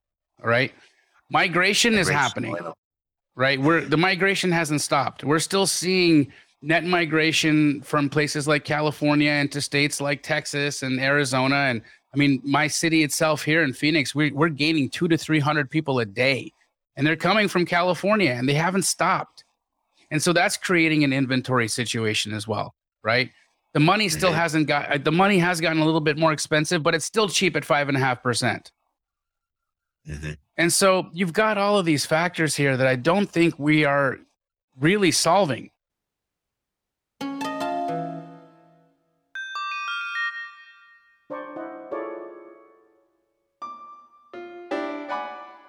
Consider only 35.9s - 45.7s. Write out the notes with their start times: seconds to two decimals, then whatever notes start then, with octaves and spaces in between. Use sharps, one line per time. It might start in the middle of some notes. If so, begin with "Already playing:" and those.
37.21 C#4
37.41 D#5 A5
37.60 F4 A5
37.88 E3
39.35 G6
39.55 D6
39.72 D#7
39.88 F6
40.01 D#7
40.15 A#6
41.30 D4 C5 D5 A#5 C#6
41.56 E4 C5 D#5 F#5
41.91 E4 F4 G#4 A4 C#5 D5
43.62 D6
44.33 F4
44.71 D4 E4 G4
45.09 D5 F#5 G#5 B5 D6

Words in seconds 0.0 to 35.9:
All right. Migration is happening right? We're the migration hasn't stopped. We're still seeing net migration from places like California into states like Texas and Arizona. And I mean, my city itself here in Phoenix, we, we're gaining two to 300 people a day. And they're coming from California and they haven't stopped. And so that's creating an inventory situation as well, right? The money still hasn't got, uh, the money has gotten a little bit more expensive, but it's still cheap at five and a half percent. Mhm. And so you've got all of these factors here that I don't think we are really solving.